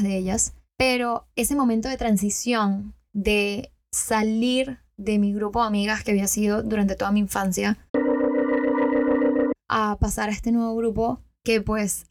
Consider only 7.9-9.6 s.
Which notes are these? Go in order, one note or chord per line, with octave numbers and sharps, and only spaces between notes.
C4 D4 A#4 B4